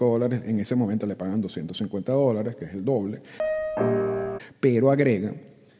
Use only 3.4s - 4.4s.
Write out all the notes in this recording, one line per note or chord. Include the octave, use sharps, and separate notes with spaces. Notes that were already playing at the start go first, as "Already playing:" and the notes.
Already playing: D#5
A#1 A#2 G3